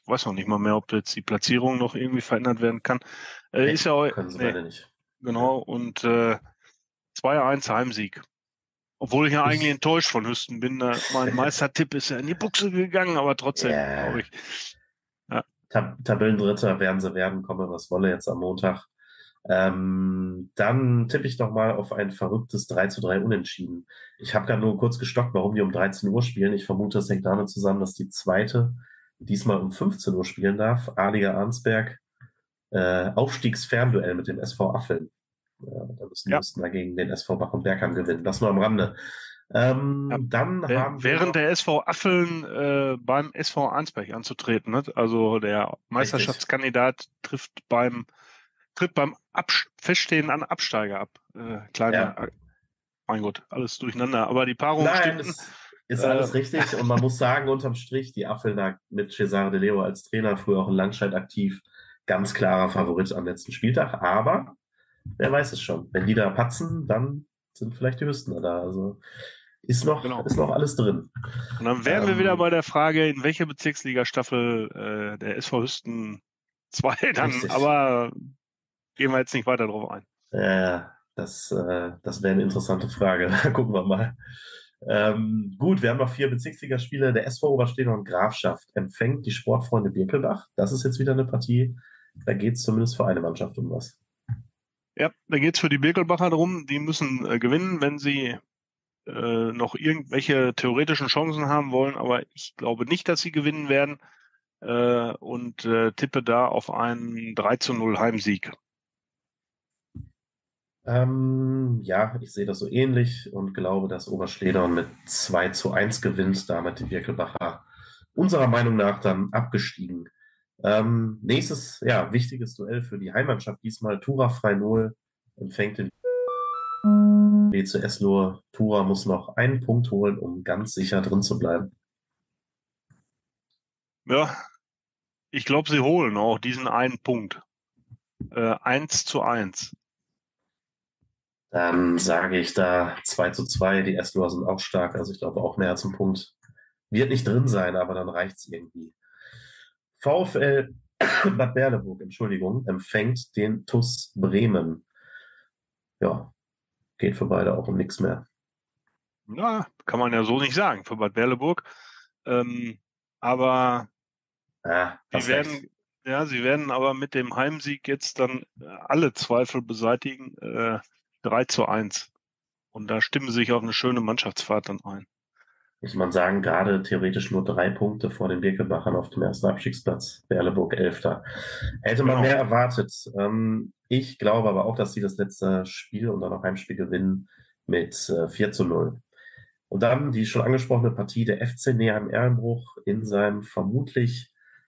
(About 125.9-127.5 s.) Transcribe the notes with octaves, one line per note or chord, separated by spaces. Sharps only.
B4
D6
E6
G#3
G#3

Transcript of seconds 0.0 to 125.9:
weiß noch nicht mal mehr, ob jetzt die Platzierung noch irgendwie verändert werden kann. Äh, nee, ist ja können sie nee, nicht. Genau, und äh, 2-1 Heimsieg. Obwohl ich ja ich, eigentlich enttäuscht von Hüsten bin. Äh, mein Meistertipp ist ja in die Buchse gegangen, aber trotzdem, yeah. glaube ich. Ja. Tab Tabellendritter werden sie werden, komme was wolle jetzt am Montag. Ähm, dann tippe ich doch mal auf ein verrücktes 3 zu 3 Unentschieden. Ich habe gerade nur kurz gestockt, warum die um 13 Uhr spielen. Ich vermute, das hängt damit zusammen, dass die zweite diesmal um 15 Uhr spielen darf. Adliger Arnsberg, äh, Aufstiegsfernduell mit dem SV Affeln. Ja, da müssen ja. wir dagegen den SV Bach und Bergham gewinnen. Das nur am Rande. Ähm, ja, dann der, haben während der SV Affeln äh, beim SV Arnsberg anzutreten hat. Also der Meisterschaftskandidat trifft beim tritt beim Abs Feststehen an Absteiger ab. Äh, kleiner, ja. mein Gott, alles durcheinander. Aber die Paarung Nein, stimmt. Ist alles äh, richtig und man muss sagen, unterm Strich, die Affelner mit Cesare De Leo als Trainer, früher auch in Langscheid aktiv, ganz klarer Favorit am letzten Spieltag. Aber wer weiß es schon. Wenn die da patzen, dann sind vielleicht die Hüstener da. Also ist noch, genau. ist noch alles drin. Und dann wären ähm, wir wieder bei der Frage, in welcher Bezirksliga-Staffel äh, der SV Hüsten 2 dann, richtig. aber gehen wir jetzt nicht weiter drauf ein. Ja, das, äh, das wäre eine interessante Frage. Gucken wir mal. Ähm, gut, wir haben noch vier Bezirksligaspiele. Der SV Oberstedter und Grafschaft empfängt die Sportfreunde Birkelbach. Das ist jetzt wieder eine Partie. Da geht es zumindest für eine Mannschaft um was. Ja, da geht es für die Birkelbacher darum. Die müssen äh, gewinnen, wenn sie äh, noch irgendwelche theoretischen Chancen haben wollen. Aber ich glaube nicht, dass sie gewinnen werden. Äh, und äh, tippe da auf einen 3 zu 0 Heimsieg. Ähm, ja, ich sehe das so ähnlich und glaube, dass Oberschledern mit 2 zu 1 gewinnt, damit die Birkelbacher unserer Meinung nach dann abgestiegen. Ähm, nächstes, ja, wichtiges Duell für die Heimmannschaft. Diesmal Tura frei Null empfängt den